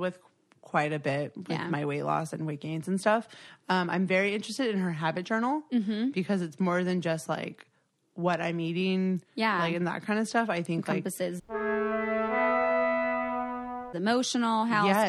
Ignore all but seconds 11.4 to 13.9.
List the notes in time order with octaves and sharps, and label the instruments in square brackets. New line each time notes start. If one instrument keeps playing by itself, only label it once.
[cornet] A3 [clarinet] G#4
[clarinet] E5
[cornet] B3
B3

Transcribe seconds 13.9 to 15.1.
emotional health, Yes.